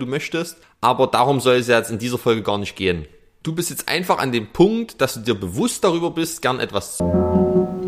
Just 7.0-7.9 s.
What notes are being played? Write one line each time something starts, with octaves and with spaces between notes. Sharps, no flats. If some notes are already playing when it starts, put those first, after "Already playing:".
Already playing: F2
F#3
F#3
F#3